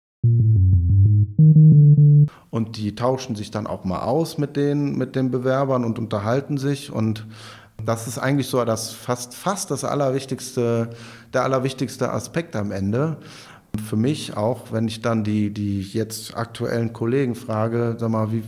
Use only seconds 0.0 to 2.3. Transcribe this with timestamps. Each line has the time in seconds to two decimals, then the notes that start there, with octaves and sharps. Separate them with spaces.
0.24 A#2
0.40 A2
0.56 F#2
0.73 F2
0.89 G2
1.06 G#2
1.39 D#3
1.56 D#3
1.72 D3
1.97 D3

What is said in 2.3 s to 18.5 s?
und die tauschen sich dann auch mal aus mit den, mit den Bewerbern und unterhalten sich und das ist eigentlich so das fast, fast das allerwichtigste, der allerwichtigste Aspekt am Ende. Für mich auch, wenn ich dann die, die jetzt aktuellen Kollegen frage, sag mal, wie,